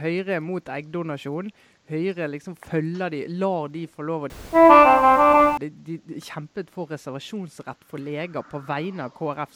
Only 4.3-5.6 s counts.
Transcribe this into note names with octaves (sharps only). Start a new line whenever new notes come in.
E4
D4
C4
C4
D4
D4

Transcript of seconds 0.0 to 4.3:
Høyre mot eggdonasjon. Høyre liksom følger de, lar de få lov.